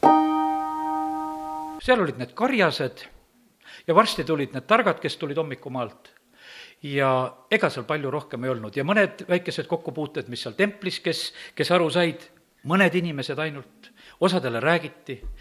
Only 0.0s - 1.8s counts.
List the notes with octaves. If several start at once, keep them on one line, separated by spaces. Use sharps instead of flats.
D#4 G5